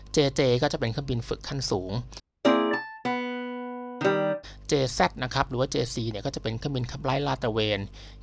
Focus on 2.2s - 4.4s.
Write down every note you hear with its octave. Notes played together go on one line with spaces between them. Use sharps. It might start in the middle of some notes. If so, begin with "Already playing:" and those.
A#3 C4 E4 G#4 D5
A5
B3
D#3 G3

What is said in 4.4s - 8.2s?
JZ นะครับหรือว่า JC เนี่ยก็จะเป็นเครื่องบินขับไล่ลาดตระเวน